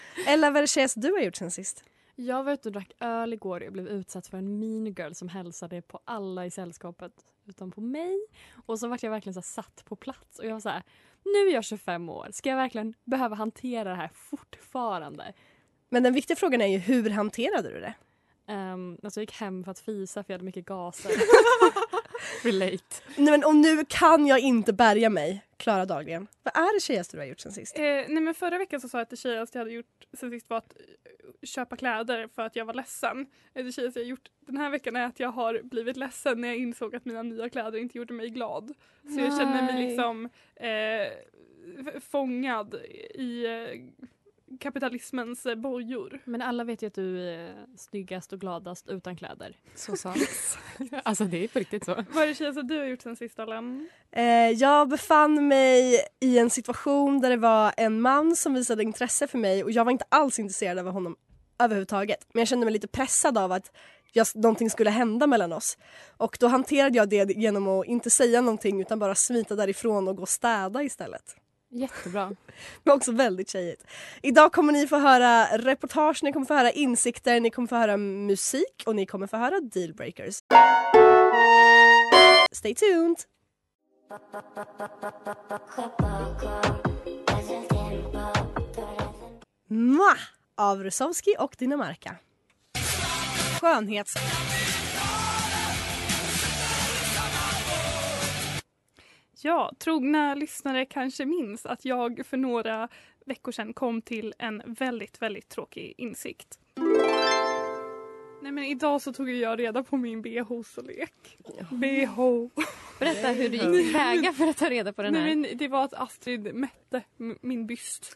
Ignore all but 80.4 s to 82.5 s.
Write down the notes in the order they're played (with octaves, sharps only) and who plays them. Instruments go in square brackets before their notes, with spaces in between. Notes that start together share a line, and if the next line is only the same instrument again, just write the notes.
[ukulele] C#5 F5 A#5 [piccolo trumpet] F#5
[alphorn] F#4 [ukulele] A4 [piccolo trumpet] E5
[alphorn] A#3 [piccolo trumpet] A#5
[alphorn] F#4 [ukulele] C#5 E5 [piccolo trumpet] D5 [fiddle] C6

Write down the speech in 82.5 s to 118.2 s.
Stay tuned! Mwah! Av Rusowski och Dinamarca. Skönhets... Ja, trogna lyssnare kanske minns att jag för några veckor sedan kom till en väldigt, väldigt tråkig insikt. Nej men idag så tog jag reda på min bh-storlek. BH. Berätta hur du gick tillväga för att ta reda på den här. Nej, men det var att Astrid mätte min byst.